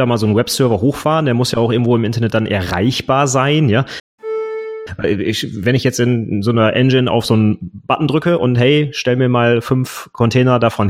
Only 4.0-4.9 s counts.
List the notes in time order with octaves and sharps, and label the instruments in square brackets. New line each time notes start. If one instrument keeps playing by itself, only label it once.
[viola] A4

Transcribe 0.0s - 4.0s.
da mal so einen Webserver hochfahren, der muss ja auch irgendwo im Internet dann erreichbar sein. Ja,